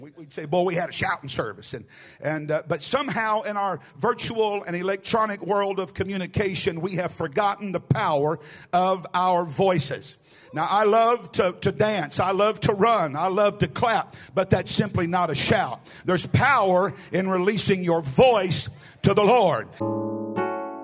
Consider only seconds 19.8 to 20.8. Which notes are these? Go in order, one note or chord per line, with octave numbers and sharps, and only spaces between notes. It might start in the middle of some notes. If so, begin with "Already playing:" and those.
Already playing: A2 G#3 D4
A3 C#4 F#4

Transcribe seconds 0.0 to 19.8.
We, would say, boy, we had a shouting service. And, and, uh, but somehow in our virtual and electronic world of communication, we have forgotten the power of our voices. Now, I love to, to dance. I love to run. I love to clap, but that's simply not a shout. There's power in releasing your voice to the Lord.